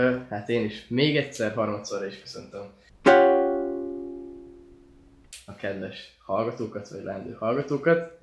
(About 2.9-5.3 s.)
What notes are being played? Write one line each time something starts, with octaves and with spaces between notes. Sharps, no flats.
C#4 F4 G4 C#5 F#5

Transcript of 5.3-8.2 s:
a kedves hallgatókat, vagy leendő hallgatókat.